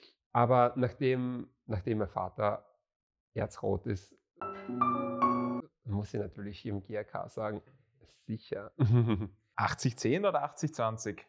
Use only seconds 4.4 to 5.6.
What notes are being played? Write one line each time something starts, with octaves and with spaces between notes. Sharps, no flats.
G3 E6
B2
D6
C#4
B2 C#6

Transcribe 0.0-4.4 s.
Aber nachdem, nachdem mein Vater erzrot ist,